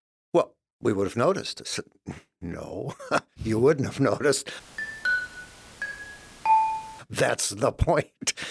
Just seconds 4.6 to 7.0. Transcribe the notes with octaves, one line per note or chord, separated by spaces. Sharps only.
A6
F#6
G#6
A5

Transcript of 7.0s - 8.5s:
That's the point.